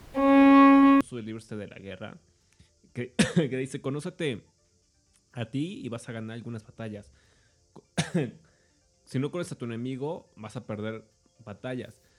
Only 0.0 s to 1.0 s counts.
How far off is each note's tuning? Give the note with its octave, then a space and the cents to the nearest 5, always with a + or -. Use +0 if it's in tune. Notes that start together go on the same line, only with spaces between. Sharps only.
C#4 -10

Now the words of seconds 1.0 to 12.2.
Tzu, el libro este de la guerra, que, que dice, conócete a ti y vas a ganar algunas batallas. si no conoces a tu enemigo, vas a perder batallas.